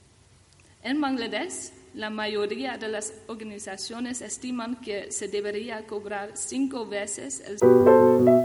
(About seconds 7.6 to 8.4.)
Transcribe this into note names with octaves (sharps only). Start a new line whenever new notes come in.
B2 G4 B4
B2
A4 C5
B2
B2
E5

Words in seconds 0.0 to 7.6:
En Bangladesh, la mayoría de las organizaciones estiman que se debería cobrar cinco veces el